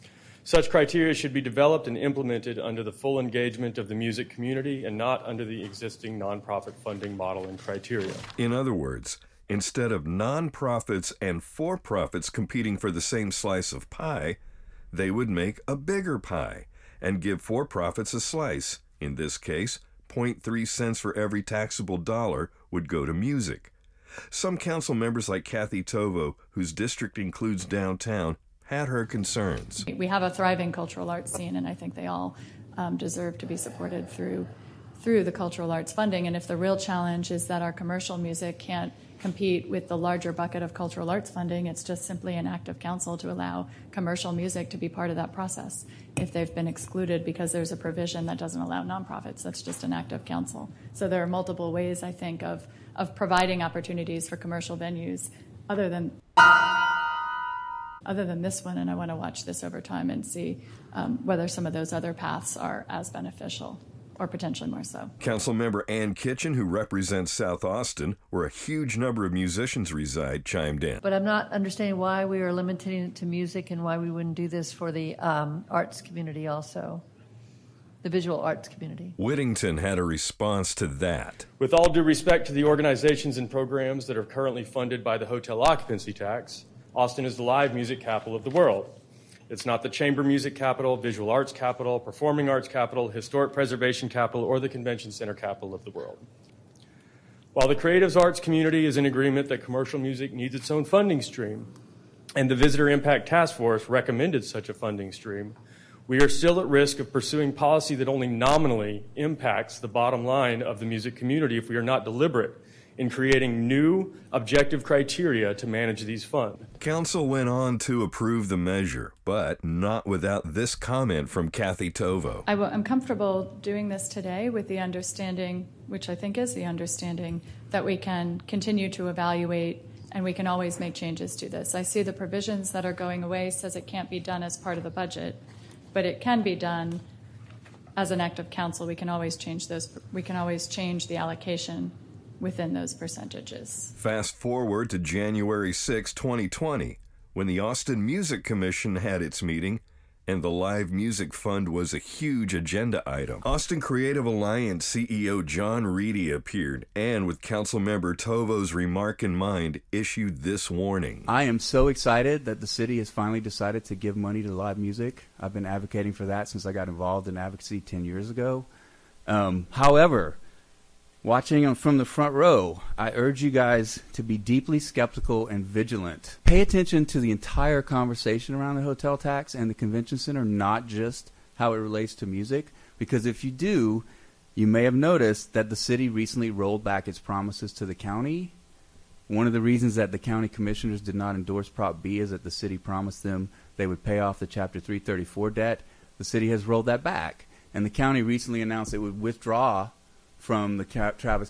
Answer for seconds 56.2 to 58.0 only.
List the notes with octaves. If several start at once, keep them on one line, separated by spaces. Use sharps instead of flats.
A#5 B5 D#6 F6 F#6